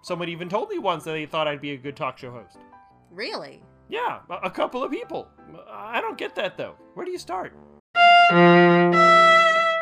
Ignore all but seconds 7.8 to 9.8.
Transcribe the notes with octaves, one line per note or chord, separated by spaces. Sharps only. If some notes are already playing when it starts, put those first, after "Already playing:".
F5
F3
E5